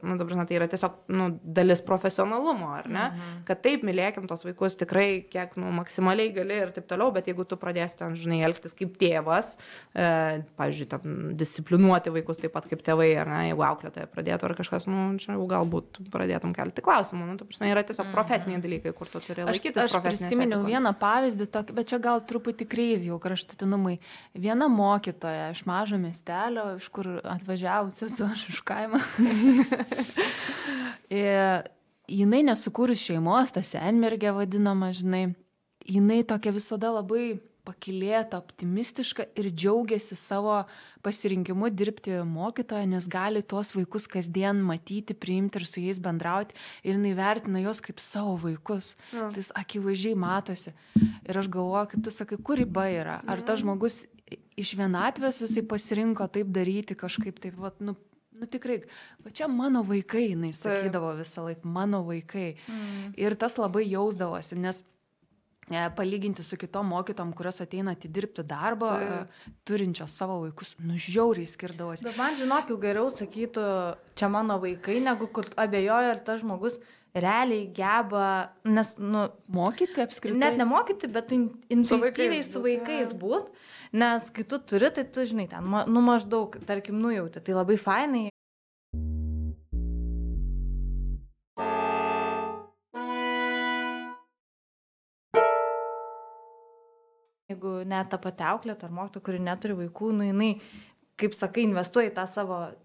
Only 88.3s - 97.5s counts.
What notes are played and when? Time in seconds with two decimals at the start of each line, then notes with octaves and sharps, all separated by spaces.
88.93 D#2
89.72 A#1
90.35 F#1
91.59 F#2 A3 G4 G#4 A5
92.95 B3 E4 B4
95.34 A4 A#4 D5 E5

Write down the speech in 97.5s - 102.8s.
jeigu net ta pati auklėta ar mokytoja, kuri neturi vaikų, nu jinai, kaip sakai, investuoja į tą savo